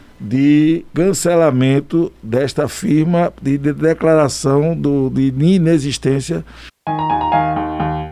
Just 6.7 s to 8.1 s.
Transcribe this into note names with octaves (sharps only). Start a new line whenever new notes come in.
D#3 G#5
A#5
D#2 G#5
A#5
D#3 F5 G#5
D#2
D#2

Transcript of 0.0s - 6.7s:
De cancelamento desta firma de, de declaração do, de inexistência